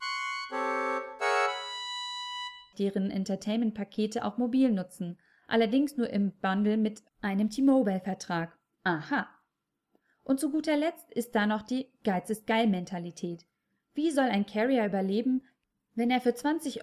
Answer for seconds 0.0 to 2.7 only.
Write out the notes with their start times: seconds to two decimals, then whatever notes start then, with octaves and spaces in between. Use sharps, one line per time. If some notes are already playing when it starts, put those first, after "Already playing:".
0.01 C6 C#6 F#6
0.51 C4 G4 A4 C#5
1.21 G#4 A#4 C#5 E5 F#5 E6
1.48 B5